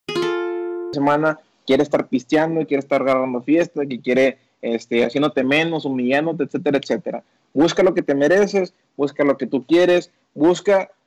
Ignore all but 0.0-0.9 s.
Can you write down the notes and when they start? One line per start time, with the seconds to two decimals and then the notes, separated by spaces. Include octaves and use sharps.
0.09 G#4
0.15 F4
0.22 A4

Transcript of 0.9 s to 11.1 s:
semana quiere estar pisteando, quiere estar agarrando fiesta, que quiere este, haciéndote menos, humillándote, etcétera, etcétera. Busca lo que te mereces, busca lo que tú quieres, busca